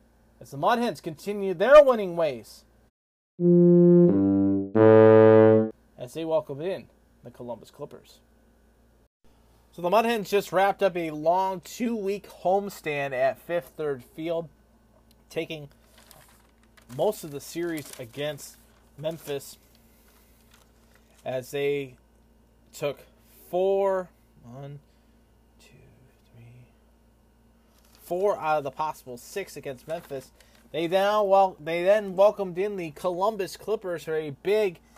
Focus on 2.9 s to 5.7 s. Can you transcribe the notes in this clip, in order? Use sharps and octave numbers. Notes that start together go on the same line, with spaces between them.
F3
G2
A2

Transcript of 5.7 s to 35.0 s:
as they welcome in the Columbus Clippers. So the Mud Hens just wrapped up a long two week homestand at Fifth Third Field, taking most of the series against Memphis as they took four, one, two, three, four out of the possible six against Memphis. They now well they then welcomed in the Columbus Clippers for a big